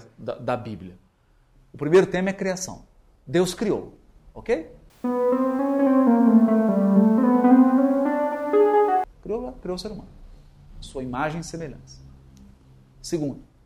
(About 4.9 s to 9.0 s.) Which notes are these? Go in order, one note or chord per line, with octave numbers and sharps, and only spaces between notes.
B3
C4
C#4
C#4
C4
A#3
A3
A3
G3
A3
C4
B3
B3
C4
C#4
D4
D4
G#4
G#4
F#4